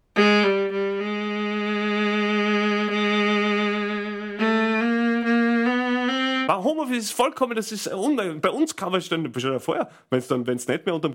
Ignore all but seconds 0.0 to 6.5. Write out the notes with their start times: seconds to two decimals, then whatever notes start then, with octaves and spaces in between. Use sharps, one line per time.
0.16 G#3
0.44 G3
0.72 G3
1.00 G#3
4.39 A3
4.81 A#3
5.24 A#3
5.66 B3
6.08 C4